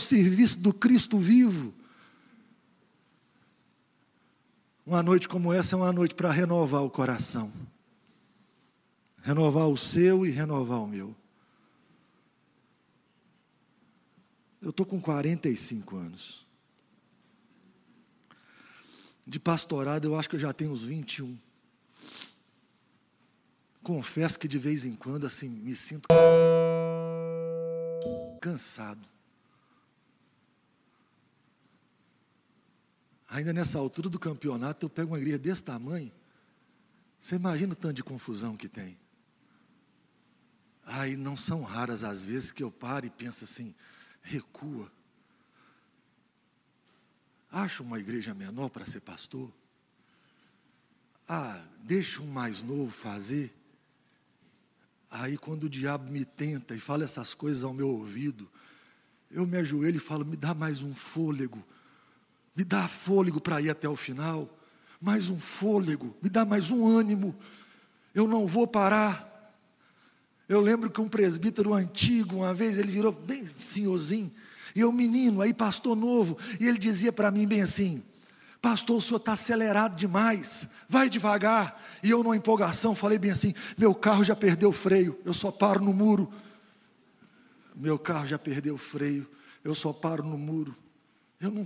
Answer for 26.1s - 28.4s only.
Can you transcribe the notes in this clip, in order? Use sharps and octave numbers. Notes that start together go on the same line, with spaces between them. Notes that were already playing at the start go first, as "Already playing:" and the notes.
Already playing: E3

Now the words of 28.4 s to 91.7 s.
cansado. Ainda nessa altura do campeonato, eu pego uma igreja desse tamanho. Você imagina o tanto de confusão que tem. Aí não são raras as vezes que eu paro e penso assim: recua. Acha uma igreja menor para ser pastor? Ah, deixa um mais novo fazer. Aí quando o diabo me tenta e fala essas coisas ao meu ouvido, eu me ajoelho e falo: me dá mais um fôlego me dá fôlego para ir até o final, mais um fôlego, me dá mais um ânimo, eu não vou parar. Eu lembro que um presbítero antigo, uma vez, ele virou bem senhorzinho, e eu menino, aí pastor novo, e ele dizia para mim bem assim: Pastor, o senhor está acelerado demais, vai devagar. E eu, numa empolgação, falei bem assim: Meu carro já perdeu o freio, eu só paro no muro. Meu carro já perdeu o freio, eu só paro no muro. Eu não